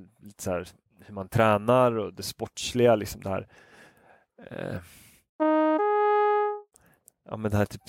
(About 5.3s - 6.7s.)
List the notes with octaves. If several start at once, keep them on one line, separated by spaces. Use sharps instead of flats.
D#4
G#4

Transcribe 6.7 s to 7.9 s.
ja, men det, här typ,